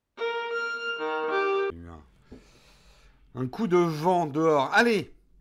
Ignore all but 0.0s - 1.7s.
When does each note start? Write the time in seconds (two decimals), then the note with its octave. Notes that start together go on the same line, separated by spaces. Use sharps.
0.18 A#4
0.52 F6
1.00 D#3
1.31 G4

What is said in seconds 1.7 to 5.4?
eu un, un coup de vent dehors. Allez,